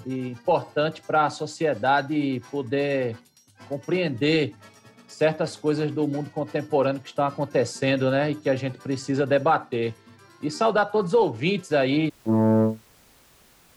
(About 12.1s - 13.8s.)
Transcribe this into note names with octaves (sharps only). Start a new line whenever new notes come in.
A2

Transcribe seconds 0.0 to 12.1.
e importante para a sociedade poder compreender certas coisas do mundo contemporâneo que estão acontecendo, né, e que a gente precisa debater. E saudar todos os ouvintes aí